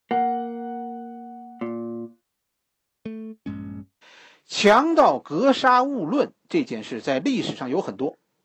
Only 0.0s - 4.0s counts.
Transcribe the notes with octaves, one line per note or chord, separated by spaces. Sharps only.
A#3 F#5
A#2
A3
A#1 G2 G#3 C#4